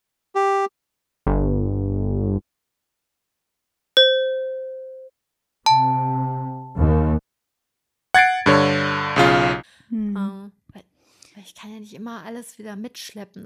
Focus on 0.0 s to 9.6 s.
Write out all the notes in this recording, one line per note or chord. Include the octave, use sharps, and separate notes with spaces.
G4
G1
C5
C3 A5
D#2
F#5 G#6 A6 C7 D7
G2 D3 C#5
B1 C#3 F4